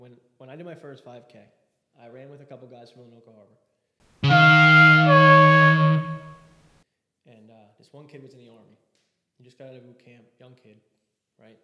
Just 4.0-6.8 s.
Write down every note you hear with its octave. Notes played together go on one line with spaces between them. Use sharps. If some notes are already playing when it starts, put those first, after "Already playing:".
C#3
D#3 F5
C#5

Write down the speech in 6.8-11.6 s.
and uh, this one kid was in the army. He just got out of boot camp, young kid, right?